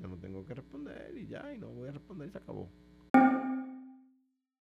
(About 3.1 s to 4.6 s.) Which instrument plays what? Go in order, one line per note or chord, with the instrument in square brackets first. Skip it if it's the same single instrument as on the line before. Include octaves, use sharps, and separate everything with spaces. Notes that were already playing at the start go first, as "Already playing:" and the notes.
[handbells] C4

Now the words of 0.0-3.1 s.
Yo no tengo que responder y ya, y no voy a responder y se acabó.